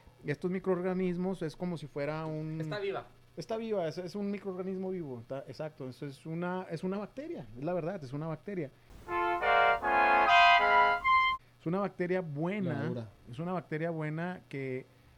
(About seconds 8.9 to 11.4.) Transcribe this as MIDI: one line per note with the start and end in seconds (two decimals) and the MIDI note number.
9.08 9.34 65
9.08 9.34 69
9.41 9.71 56
9.41 9.71 66
9.41 9.71 70
9.41 9.71 72
9.41 9.71 74
9.41 9.71 77
9.82 10.23 57
9.82 10.23 59
9.82 10.23 61
9.82 10.23 65
9.82 10.23 72
9.82 10.23 80
10.26 10.54 77
10.26 10.54 79
10.26 10.54 83
10.26 10.54 84
10.26 10.54 87
10.59 10.94 56
10.59 10.94 60
10.59 10.94 77
10.59 10.94 83
11.02 11.28 84